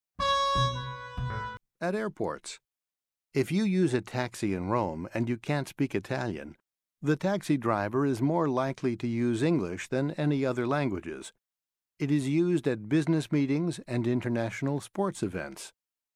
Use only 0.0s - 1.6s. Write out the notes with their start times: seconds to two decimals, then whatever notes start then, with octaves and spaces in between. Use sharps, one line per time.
0.19 F#2 C#5
0.55 B2
0.75 B4
1.17 B2
1.30 A2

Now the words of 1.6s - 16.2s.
at airports. If you use a taxi in Rome and you can't speak Italian, the taxi driver is more likely to use English than any other languages. It is used at business meetings and international sports events.